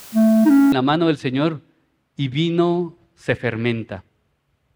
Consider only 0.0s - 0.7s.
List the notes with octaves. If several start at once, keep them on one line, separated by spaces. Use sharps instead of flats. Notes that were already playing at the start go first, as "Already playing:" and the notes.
A3
D#4
C#4